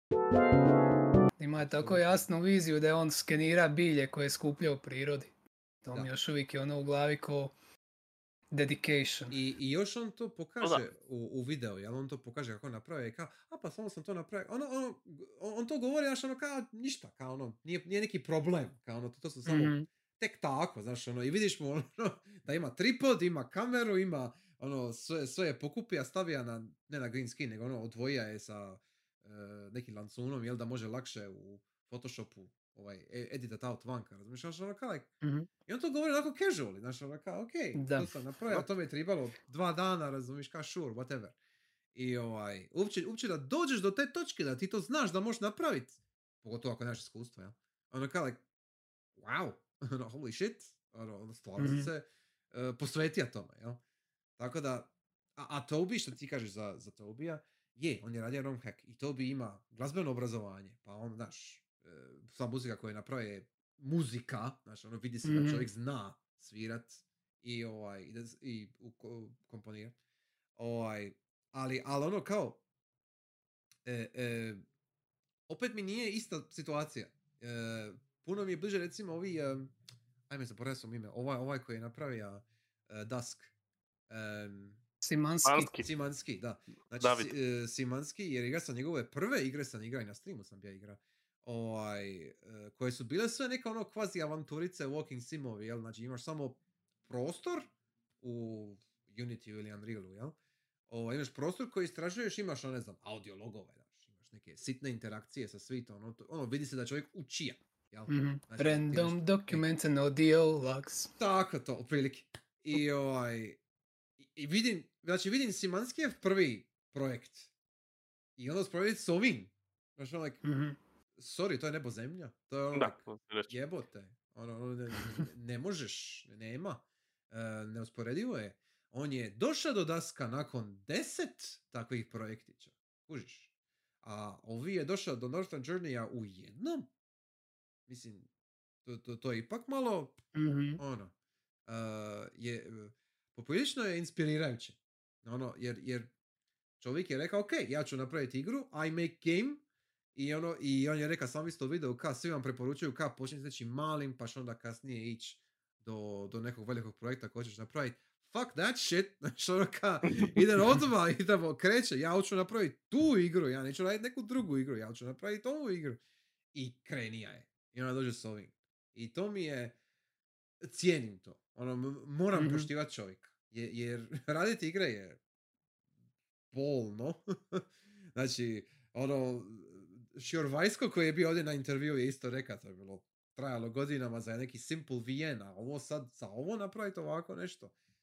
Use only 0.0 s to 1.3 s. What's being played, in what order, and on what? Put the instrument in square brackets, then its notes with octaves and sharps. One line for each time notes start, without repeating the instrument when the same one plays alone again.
[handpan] F#4 A4 B4
B3 G#4 C5 D#5 F5
C#3 C#4 F#4 B4
D4 D#4 G#4 A4 C#5 E5
D#4
C3 G3 F#4 A4 D5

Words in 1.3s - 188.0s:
Ima je tako jasnu viziju da je on skenira bilje koje je skupljao u prirodi. To mi još uvijek je ono u glavi ko dedication. I, I još on to pokaže u, u videu, jel on to pokaže kako napravio i kao, a pa samo sam to napravio. Ono, ono, on, on to govori, znaš, ono kao, ništa, kao ono, nije, nije neki problem, kao ono, to, to su samo Mhm. tek tako, znaš, ono, i vidiš mu ono, da ima tripod, ima kameru, ima, ono, sve, sve je pokupija, stavija na, ne na green screen, nego ono, odvojija je sa e, nekim lancunom, jel da može lakše u Photoshopu ovaj, e- editat out vanka, razumiješ, znaš, ono, kao, like, Mhm. i on to govori onako casually, znaš, ono kao, ok, Da. to sam napravio, a to mi je trebalo dva dana, razumiješ, kao sure, whatever. I ovaj, uopće, uopće da dođeš do te točke, da ti to znaš da možeš napraviti, pogotovo ako nemaš iskustva, jel? Ono kao, like, wow, ono, holy shit, ono, ono stvarno sam Mhm. se uh, posvetio tome, jel? Tako da, a, a Toby, što ti kažeš za, za Tobija, je, on je radio ROM hack i Toby ima glazbeno obrazovanje, pa on, znaš, sva muzika koju je muzika, znaš, ono vidi se da Mhm. čovjek zna svirat i, ovaj, i, da, i komponirat. Ovaj, ali, ali ono kao, e, e, opet mi nije ista situacija. E, puno mi je bliže recimo ovi, e, ajme zaboravio sam ime, ovaj, ovaj koji je napravio e, Dusk. Simanski. Manski. Simanski, da. Znači. Si- e, Simanski, jer igra sam njegove prve igre sam igrao i na streamu sam bio igra. Ovaj, e, koje su bile sve neka ono kvazi avanturice, walking simovi, jel? Znači imaš samo prostor u Unity ili Unrealu, jel? Ovaj, imaš prostor koji istražuješ, imaš, ono, ne znam, audio logove, znaš, imaš neke sitne interakcije sa svitom, ono, ono vidi se da čovjek učija, jel? Mhm. Znači, Random imaš- document and audio logs. tako to, otprilike. I ovaj, i, i vidim, znači vidim Simanskijev prvi projekt. I onda usporediti s ovim. Znači ono, like, Mhm. Sorry, to je nebo zemlja. To je ono, Da, jebote. Ono, ono, ne, ne možeš, nema. E, neusporedivo je. On je došao do Daska nakon deset takvih projektića. Kužiš. A ovi je došao do Northern Journeya u jednom. Mislim, to, to, to je ipak malo Mhm. ono, uh, je, poprilično je inspirirajuće. Ono, jer, jer čovjek je rekao, ok, ja ću napraviti igru, I make game, i, ono, i on je rekao sam isto u videu, ka svi vam preporučuju ka počniti s nečim malim, pa će onda kasnije ići do, do nekog velikog projekta koji ćeš napraviti. Fuck that shit, znači ono ka, idem odmah, idemo, kreće, ja hoću napraviti tu igru, ja neću raditi neku drugu igru, ja hoću napraviti ovu igru. I krenija je. I ona dođe s ovim. I to mi je, cijenim to. Ono, moram Mhm. poštivati čovjeka. Je- jer raditi igre je bolno. znači, ono, Šjorvajsko koji je bio ovdje na intervju je isto rekao, to je bilo trajalo godinama za neki simple VN, a ovo sad, za ovo napraviti ovako nešto,